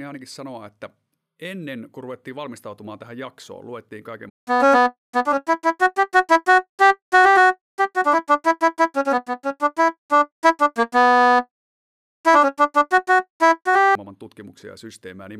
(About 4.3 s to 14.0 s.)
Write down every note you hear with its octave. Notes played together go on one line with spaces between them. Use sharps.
B3
C#4
B3
B3
D4
C#4
E4
E4
F#4
G4
F#4
E4
F#4
G4
F#4
G4
F#4
G4
F#4
D4
E4
D4
E4
E4
E4
C#4
C#4
B3
B3
C#4
D4
E4
D4
E4
D4
A#3
B3
E4
D4
C#4
D4
D4
F#4
F#4
E4
F#4
G4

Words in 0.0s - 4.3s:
ainakin sanoa, että ennen kuin ruvettiin valmistautumaan tähän jaksoon, luettiin kaiken